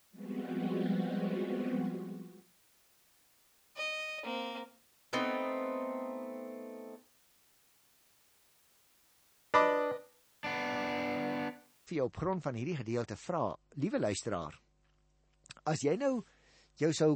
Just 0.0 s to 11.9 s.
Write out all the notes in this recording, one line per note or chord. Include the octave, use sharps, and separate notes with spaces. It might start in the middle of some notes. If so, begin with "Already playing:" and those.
F3 G3 G#3 B3 C4 F#4
D#5
A#3 C4
A3 B3 C4 D#4
D4 B4 D#5 B5 D6 D#6
B3 D4